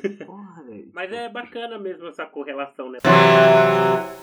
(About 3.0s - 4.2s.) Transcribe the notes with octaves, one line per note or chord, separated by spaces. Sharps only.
C3 E3 F#3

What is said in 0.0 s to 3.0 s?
Porra. Mas é bacana mesmo essa correlação, né?